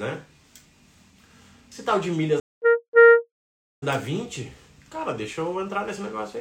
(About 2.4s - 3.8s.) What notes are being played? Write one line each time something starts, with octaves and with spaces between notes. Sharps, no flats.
A#4
A#4